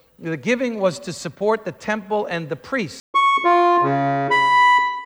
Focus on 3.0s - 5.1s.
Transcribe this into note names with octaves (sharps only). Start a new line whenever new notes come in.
C#6
F4
C#3
B5